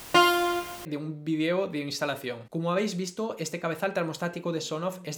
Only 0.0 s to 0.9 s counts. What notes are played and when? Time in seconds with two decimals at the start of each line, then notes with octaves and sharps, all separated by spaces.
0.14 F4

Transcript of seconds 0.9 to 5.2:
de un vídeo de instalación. Como habéis visto, este cabezal termostático de Sonoff es